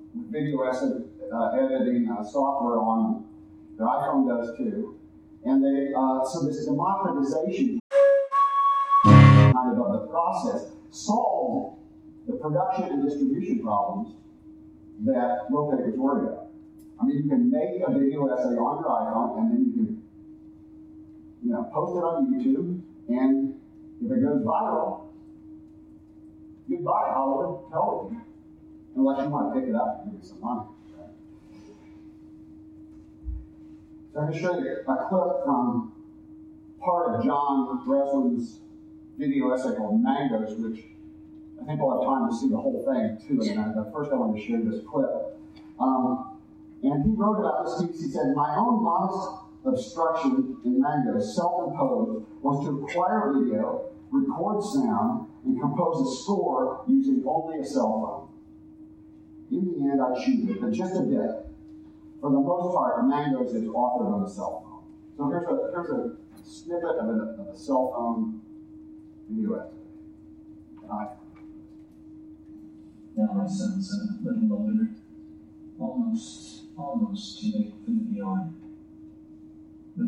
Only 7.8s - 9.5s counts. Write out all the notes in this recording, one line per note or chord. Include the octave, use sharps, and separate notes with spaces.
C#5
C#6
G#2 C#3